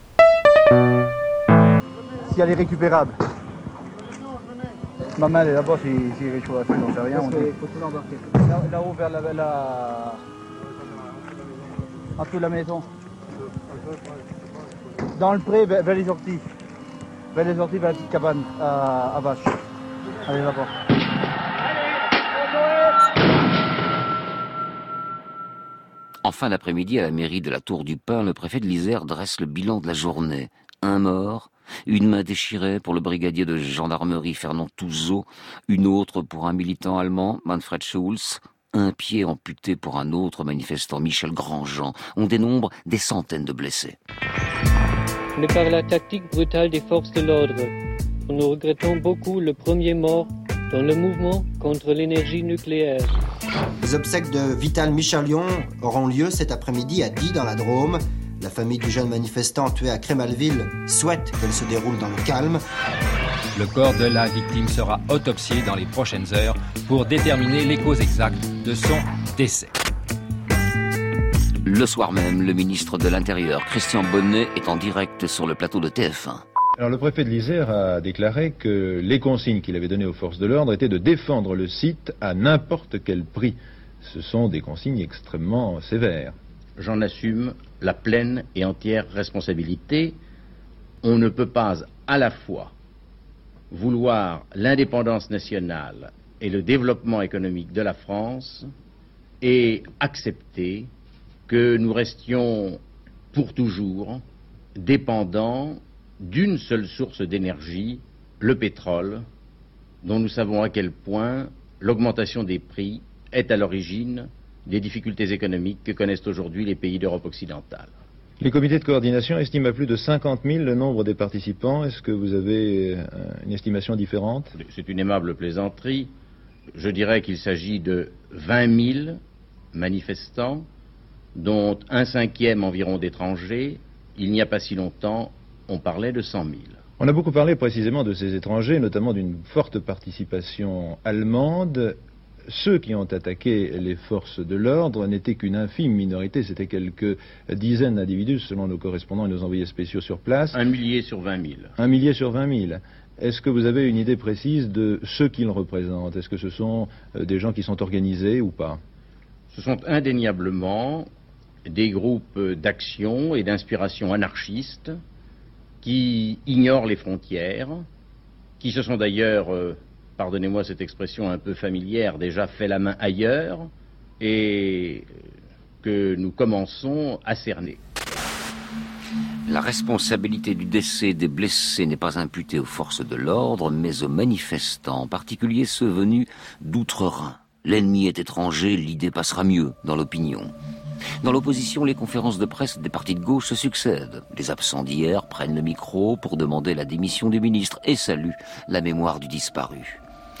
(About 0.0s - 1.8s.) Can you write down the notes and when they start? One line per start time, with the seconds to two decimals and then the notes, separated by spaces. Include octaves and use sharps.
0.19 E5
0.45 D5
0.56 D#5
0.67 B2 D5
1.48 A2 E3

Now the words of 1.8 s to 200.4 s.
Si elle est récupérable. Ma main elle est là-bas, si, si il réchauffe, j'en sais rien. Là-haut vers la, la... En dessous de la maison. Dans le pré, vers, vers les orties. Allez là-bas. En fin d'après-midi, à la mairie de la Tour du Pin, le préfet de l'Isère dresse le bilan de la journée. Un mort, une main déchirée pour le brigadier de gendarmerie Fernand Touzeau, une autre pour un militant allemand, Manfred Schulz, un pied amputé pour un autre manifestant, Michel Grandjean. On dénombre des centaines de blessés. Mais par la tactique brutale des forces de l'ordre, nous regrettons beaucoup le premier mort dans le mouvement contre l'énergie nucléaire. Les obsèques de Vital Michalion auront lieu cet après-midi à Die dans la Drôme. La famille du jeune manifestant tué à Crémalville souhaite qu'elle se déroule dans le calme. Le corps de la victime sera autopsié dans les prochaines heures pour déterminer les causes exactes de son décès. Le soir même, le ministre de l'Intérieur, Christian Bonnet, est en direct sur le plateau de TF1. Alors le préfet de l'Isère a déclaré que les consignes qu'il avait données aux forces de l'ordre étaient de défendre le site à n'importe quel prix. Ce sont des consignes extrêmement sévères. J'en assume la pleine et entière responsabilité. On ne peut pas à la fois vouloir l'indépendance nationale et le développement économique de la France et accepter que nous restions pour toujours dépendants d'une seule source d'énergie, le pétrole, dont nous savons à quel point l'augmentation des prix est à l'origine des difficultés économiques que connaissent aujourd'hui les pays d'Europe occidentale. Les comités de coordination estiment à plus de 50 000 le nombre des participants. Est-ce que vous avez une estimation différente? C'est une aimable plaisanterie. Je dirais qu'il s'agit de 20 000 manifestants, dont un cinquième environ d'étrangers. Il n'y a pas si longtemps, on parlait de 100 000. On a beaucoup parlé précisément de ces étrangers, notamment d'une forte participation allemande. Ceux qui ont attaqué les forces de l'ordre n'étaient qu'une infime minorité, c'était quelques dizaines d'individus selon nos correspondants et nos envoyés spéciaux sur place. Un millier sur 20 000. Un millier sur 20 000. Est-ce que vous avez une idée précise de ceux qu'ils représentent? Est-ce que ce sont des gens qui sont organisés ou pas? Ce sont indéniablement des groupes d'action et d'inspiration anarchistes qui ignorent les frontières, qui se sont d'ailleurs, euh, pardonnez-moi cette expression un peu familière, déjà fait la main ailleurs, et que nous commençons à cerner. La responsabilité du décès des blessés n'est pas imputée aux forces de l'ordre, mais aux manifestants, en particulier ceux venus d'outre-Rhin. L'ennemi est étranger, l'idée passera mieux dans l'opinion. Dans l'opposition, les conférences de presse des partis de gauche se succèdent. Les absents d'hier prennent le micro pour demander la démission du ministre et saluent la mémoire du disparu.